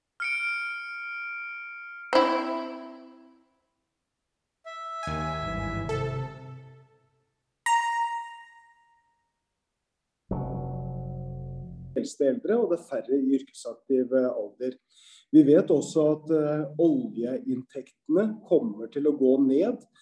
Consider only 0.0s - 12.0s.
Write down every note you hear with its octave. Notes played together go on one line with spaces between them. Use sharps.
F6 C#7 D7
C4 E4
E5
D#2 G#5
G#1 G2 E3
C3 A4
A#5
F1 F#3